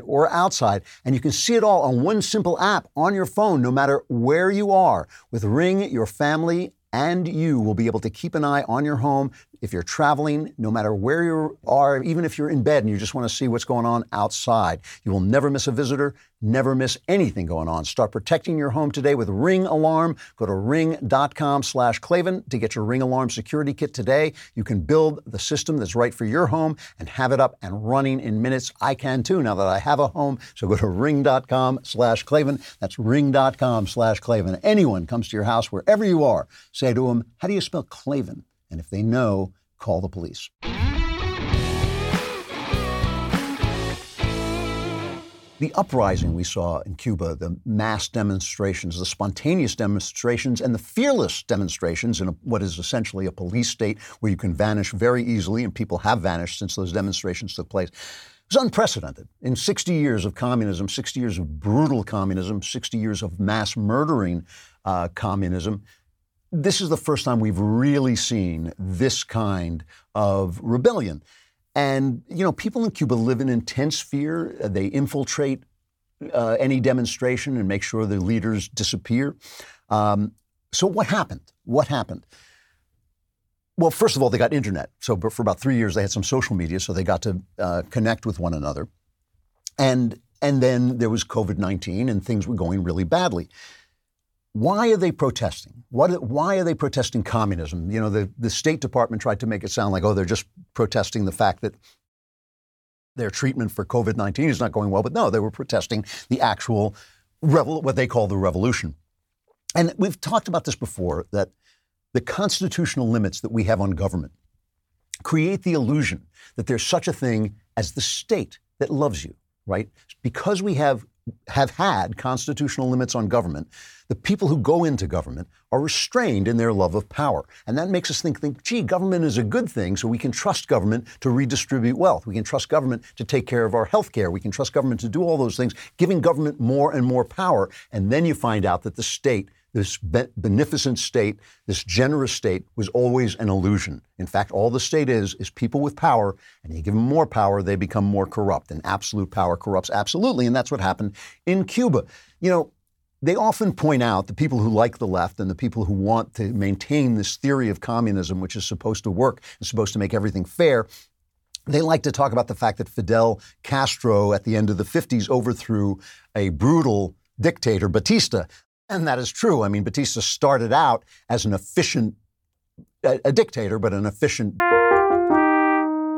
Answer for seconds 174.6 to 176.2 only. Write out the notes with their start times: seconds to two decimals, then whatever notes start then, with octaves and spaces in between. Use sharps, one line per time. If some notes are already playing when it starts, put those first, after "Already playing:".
Already playing: F4
174.71 A#4
174.91 G4
175.10 F4
175.30 D#4 G4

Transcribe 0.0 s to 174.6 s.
or outside. And you can see it all on one simple app on your phone, no matter where you are. With Ring, your family and you will be able to keep an eye on your home if you're traveling, no matter where you are, even if you're in bed and you just want to see what's going on outside. You will never miss a visitor, never miss anything going on. Start protecting your home today with Ring Alarm. Go to ring.com slash Klavan to get your Ring Alarm security kit today. You can build the system that's right for your home and have it up and running in minutes. I can too now that I have a home. So go to ring.com slash Klavan. That's ring.com slash Klavan. Anyone comes to your house, wherever you are, say to them, how do you spell Klavan? And if they know, call the police. The uprising we saw in Cuba, the mass demonstrations, the spontaneous demonstrations, and the fearless demonstrations in a, what is essentially a police state where you can vanish very easily, and people have vanished since those demonstrations took place. Was unprecedented. In 60 years of communism, 60 years of brutal communism, 60 years of mass murdering uh, communism, this is the first time we've really seen this kind of rebellion. And, you know, people in Cuba live in intense fear. They infiltrate uh, any demonstration and make sure the leaders disappear. Um, so, what happened? What happened? Well, first of all, they got internet. So, for about three years, they had some social media, so they got to uh, connect with one another. And and then there was COVID 19 and things were going really badly. Why are they protesting? What, why are they protesting communism? You know, the, the State Department tried to make it sound like, oh, they're just protesting the fact that their treatment for COVID 19 is not going well. But no, they were protesting the actual, revol- what they call the revolution. And we've talked about this before that the constitutional limits that we have on government create the illusion that there's such a thing as the state that loves you, right? Because we have have had constitutional limits on government, the people who go into government are restrained in their love of power. And that makes us think, think, gee, government is a good thing, so we can trust government to redistribute wealth. We can trust government to take care of our health care. We can trust government to do all those things, giving government more and more power. And then you find out that the state this beneficent state, this generous state, was always an illusion. In fact, all the state is, is people with power, and you give them more power, they become more corrupt. And absolute power corrupts absolutely, and that's what happened in Cuba. You know, they often point out the people who like the left and the people who want to maintain this theory of communism, which is supposed to work and supposed to make everything fair, they like to talk about the fact that Fidel Castro at the end of the 50s overthrew a brutal dictator, Batista. And that is true. I mean, Batista started out as an efficient a, dictator, but an efficient